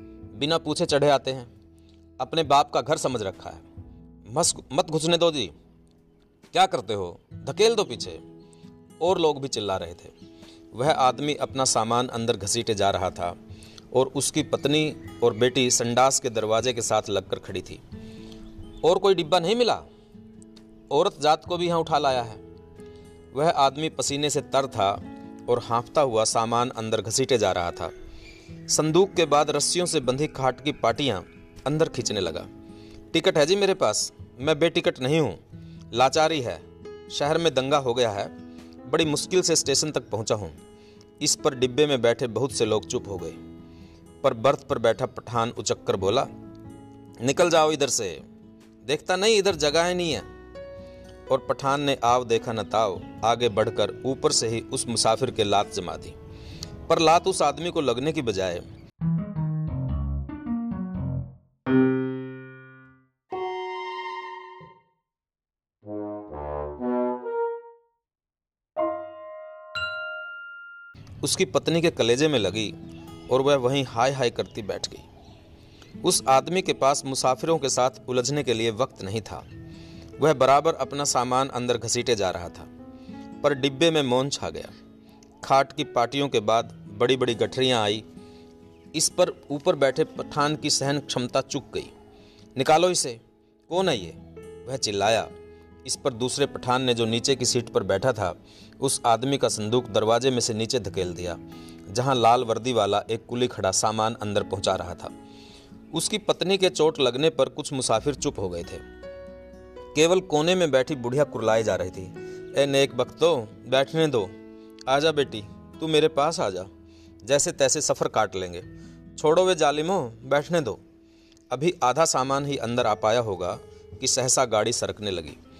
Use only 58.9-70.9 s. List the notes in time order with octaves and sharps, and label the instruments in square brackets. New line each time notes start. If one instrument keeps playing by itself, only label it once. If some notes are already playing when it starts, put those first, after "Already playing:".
[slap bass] E3
G#3
D#3
F1
C#2
D4
A#3
F#3
F1
[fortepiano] C3
[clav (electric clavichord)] F#4 [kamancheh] A#5 C6
[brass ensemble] G#2
D2
B2
A#4
[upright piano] D#5 F5 C6
[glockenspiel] F6 F7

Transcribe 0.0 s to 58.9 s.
बिना पूछे चढ़े आते हैं। अपने बाप का घर समझ रखा है। मस मत घुसने दो जी। क्या करते हो? धकेल दो पीछे। और लोग भी चिल्ला रहे थे। वह आदमी अपना सामान अंदर घसीटे जा रहा था और उसकी पत्नी और बेटी संडास के दरवाजे के साथ लगकर खड़ी थी। और कोई डिब्बा नहीं मिला? औरत जात को भी यहाँ उठा लाया है। वह आदमी पसीने से तर था और हाँफता हुआ सामान अंदर घसीटे जा रहा था। संदूक के बाद रस्सियों से बंधी खाट की पाटियाँ अंदर खींचने लगा। टिकट है जी मेरे पास। मैं बेटिकट नहीं हूँ। लाचारी है। शहर में दंगा हो गया है। बड़ी मुश्किल से स्टेशन तक पहुँचा हूँ। इस पर डिब्बे में बैठे बहुत से लोग चुप हो गए। पर बर्थ पर बैठा पठान उचक कर बोला, निकल जाओ इधर से। देखता नहीं, इधर जगह नहीं है। और पठान ने आव देखा न ताव, आगे बढ़कर ऊपर से ही उस मुसाफिर के लात जमा दी। पर लात उस आदमी को लगने की बजाय